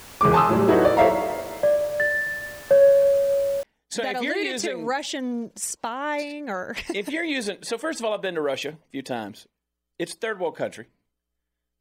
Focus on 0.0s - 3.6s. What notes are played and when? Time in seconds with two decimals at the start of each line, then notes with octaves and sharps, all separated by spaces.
0.21 E1 G#3 D6
0.33 G#5 A5 C6 D#6 E6
0.49 A2 F#3 G3
0.68 F#3 D#4 E4 F#4 A4 B4
0.85 D5
0.97 A4 C5 C#5 E5 F5 A#5
1.63 D5
2.00 A6
2.71 C#5